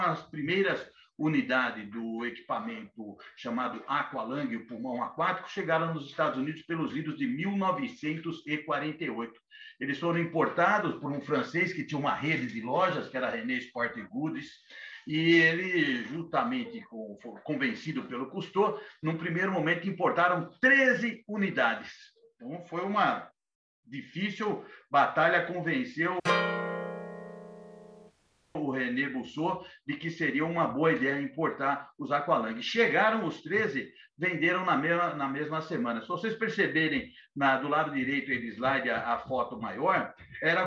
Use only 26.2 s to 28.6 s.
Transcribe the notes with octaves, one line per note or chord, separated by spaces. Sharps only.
F3 G#3 A3 A#4 C5 D5